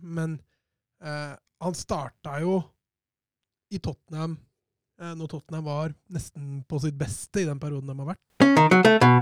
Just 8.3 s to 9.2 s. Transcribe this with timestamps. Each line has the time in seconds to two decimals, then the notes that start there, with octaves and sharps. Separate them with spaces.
8.42 C#4
8.57 D#3
8.71 F#3
8.85 A3
9.01 B2